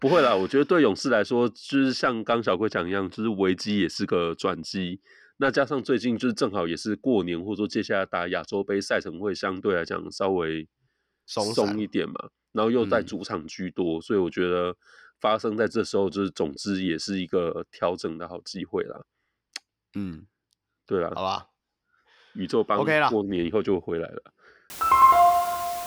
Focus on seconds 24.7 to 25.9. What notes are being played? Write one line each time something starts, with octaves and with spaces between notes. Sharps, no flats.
E6
C6
C6
F5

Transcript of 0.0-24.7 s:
不会啦，我觉得对勇士来说，就是像刚小龟讲一样，就是危机也是个转机。那加上最近就是正好也是过年，或者说接下来打亚洲杯赛程会相对来讲稍微松松一点嘛，然后又在主场居多，嗯，所以我觉得发生在这时候，就是总之也是一个调整的好机会啦。嗯，对啦，好吧，宇宙帮 OK 啦，过年以后就回来了。